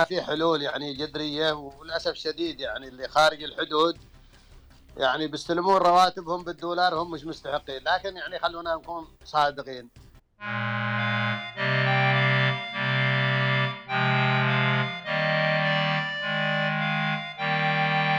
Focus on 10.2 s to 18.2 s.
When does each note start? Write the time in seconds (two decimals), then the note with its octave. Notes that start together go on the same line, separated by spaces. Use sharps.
10.40 A#2 G#3
10.97 F5
11.56 C3 G3 A#3 D#5
11.85 G5
12.14 F5
12.72 C3 G3 A#3
13.88 C3 F3 G#3 G5
14.47 F5
15.05 D#3 G3 A#3 D#5
15.63 D5
16.21 D#3 G#3
16.79 F5
17.37 D#3 G3 A#3 G5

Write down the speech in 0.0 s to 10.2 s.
في حلول يعني جذرية وللأسف الشديد يعني اللي خارج الحدود يعني بيستلمون رواتبهم بالدولار هم مش مستحقين. لكن يعني خلونا نكون صادقين.